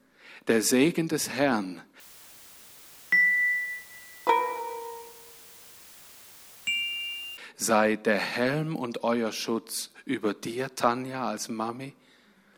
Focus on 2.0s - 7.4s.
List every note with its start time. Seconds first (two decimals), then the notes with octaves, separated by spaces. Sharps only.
3.12 B6
4.27 A#4 B4
6.67 D7 F7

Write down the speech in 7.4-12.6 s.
sei der Helm und euer Schutz über dir, Tanja, als Mami.